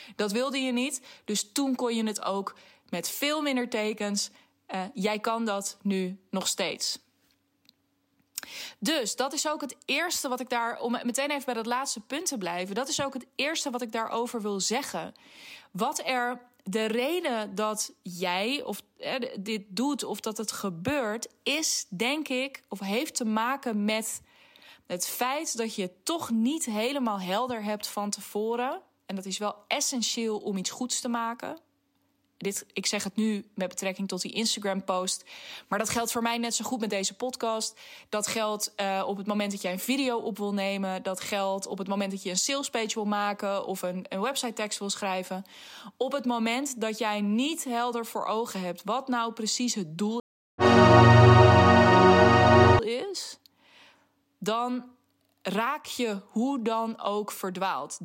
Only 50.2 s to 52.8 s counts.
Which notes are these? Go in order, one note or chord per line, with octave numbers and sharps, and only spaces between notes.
F#2 A#2 F#4 D#5 A#5